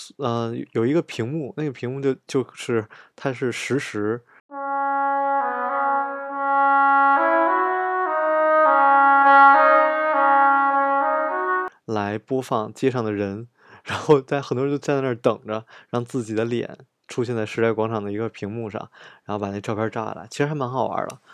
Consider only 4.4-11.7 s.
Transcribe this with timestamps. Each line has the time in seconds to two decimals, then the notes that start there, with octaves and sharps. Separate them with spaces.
4.52 C#4
5.41 B3
5.70 C#4
6.30 C#4
7.17 E4
7.48 F#4
8.06 D#4
8.66 C#4
9.24 C#4
9.55 D#4
10.14 C#4
10.72 C#4
11.02 D#4
11.31 F#4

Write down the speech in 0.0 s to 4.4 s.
呃，有一个屏幕，那个屏幕就就是它是实时